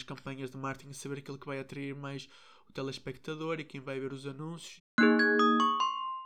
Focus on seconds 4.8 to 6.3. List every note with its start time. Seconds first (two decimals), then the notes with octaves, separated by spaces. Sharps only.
4.98 A#3 D#4 G#4 F#6
5.19 G#6
5.39 D#6
5.60 C#6
5.80 C6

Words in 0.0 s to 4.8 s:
campanhas de marketing saber aquilo que vai atrair mais o telespectador e quem vai ver os anúncios